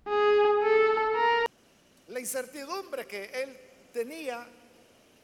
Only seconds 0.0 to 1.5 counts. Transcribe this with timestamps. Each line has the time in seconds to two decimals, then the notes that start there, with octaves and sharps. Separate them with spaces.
0.09 G#4
0.63 A4
1.16 A#4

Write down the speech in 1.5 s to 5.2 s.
la incertidumbre que él tenía.